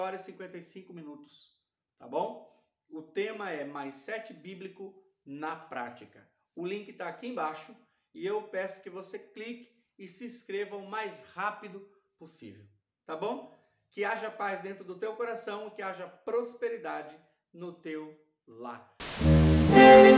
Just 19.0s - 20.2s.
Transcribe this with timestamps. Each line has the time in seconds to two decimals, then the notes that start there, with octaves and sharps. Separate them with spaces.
19.20 D#2
19.71 A3 C4 G4 C5